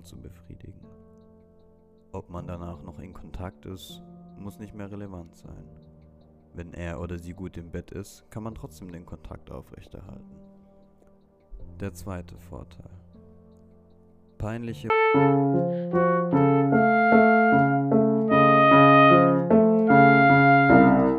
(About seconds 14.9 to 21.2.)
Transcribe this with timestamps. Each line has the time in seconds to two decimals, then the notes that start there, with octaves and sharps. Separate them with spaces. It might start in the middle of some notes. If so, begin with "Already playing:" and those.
Already playing: A4
15.14 C#3
15.53 F3
15.93 F3 F#4
16.33 C#3 A4
16.72 A3 F5
17.12 A3
17.52 C#3
17.91 A3
18.31 C#3 D#5
18.71 C#3
19.10 F3
19.50 A3
19.90 C#3 F5
20.30 C#3
20.69 C2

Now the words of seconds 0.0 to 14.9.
zu befriedigen. Ob man danach noch in Kontakt ist, muss nicht mehr relevant sein. Wenn er oder sie gut im Bett ist, kann man trotzdem den Kontakt aufrechterhalten. Der zweite Vorteil. Peinliche